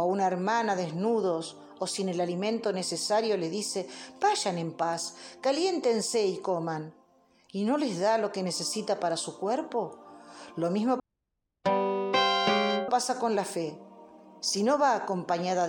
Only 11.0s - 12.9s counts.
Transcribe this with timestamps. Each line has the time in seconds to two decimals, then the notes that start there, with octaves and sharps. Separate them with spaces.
11.66 G3 B3
12.14 C5 F5 G5
12.47 G#3 G4 C#5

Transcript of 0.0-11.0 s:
una hermana desnudos o sin el alimento necesario le dice, vayan en paz, caliéntense y coman, y no les da lo que necesita para su cuerpo? Lo mismo